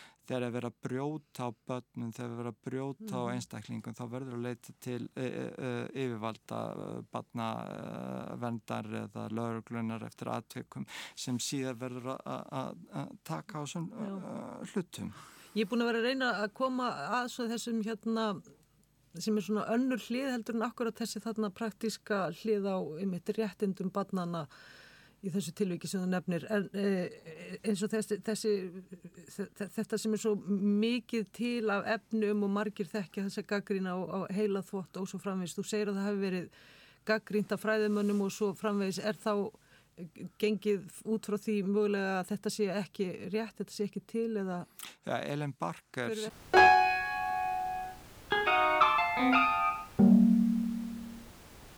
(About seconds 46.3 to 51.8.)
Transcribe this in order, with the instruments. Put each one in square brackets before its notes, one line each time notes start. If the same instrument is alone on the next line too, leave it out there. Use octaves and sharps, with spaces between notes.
[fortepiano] F#4 G#5
[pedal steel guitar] G#4
D#4 F#4 D#5 F5 F#5
A5 C6 D6 E6
F5 A5
B3 C4
F5 G5 A5 D#6
[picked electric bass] F#3 G3 A#3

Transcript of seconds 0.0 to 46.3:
þegar það verður að brjóta á börnum, þegar það verður að brjóta mm. á einstaklingum, þá verður að leita til e, e, e, yfirvalda barna vendar eða lauruglunar eftir aðtökum sem síðan verður að taka á svon hlutum. Ég er búin að vera að reyna að koma að þessum hérna sem er svona önnur hlið heldur en akkurat þessi þarna praktíska hlið á um eitt réttindum barnana í þessu tilviki sem þú nefnir. En e, eins og þessi, þessi þetta sem er svo mikið til af efnum og margir þekkja þess að gaggrína á, á heila þvott og svo framvegis, þú segir að það hefur verið gaggrínt af fræðumönnum og svo framvegis. Er þá gengið út frá því mögulega að þetta sé ekki rétt, þetta sé ekki til eða... Ja, Ellen Barker